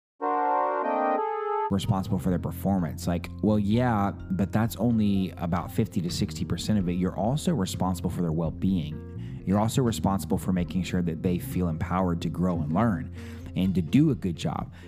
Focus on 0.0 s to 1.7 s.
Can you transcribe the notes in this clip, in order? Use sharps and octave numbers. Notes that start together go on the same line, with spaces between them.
D4 F#4 A#4 C5
A3 A#3 C4 D4 D#5 G5
G#4 A4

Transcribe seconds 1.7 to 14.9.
responsible for their performance." Like, well, yeah, but that's only about fifty to sixty percent of it. You're also responsible for their well-being. You're also responsible for making sure that they feel empowered to grow and learn, and to do a good job.